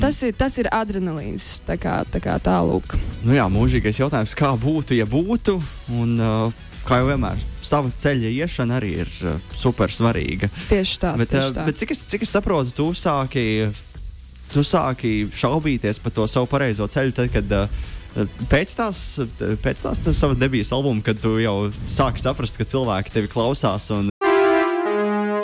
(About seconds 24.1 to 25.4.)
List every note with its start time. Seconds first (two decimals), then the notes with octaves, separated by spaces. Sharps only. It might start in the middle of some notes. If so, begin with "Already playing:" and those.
24.21 E4 F4 G4
24.85 G#3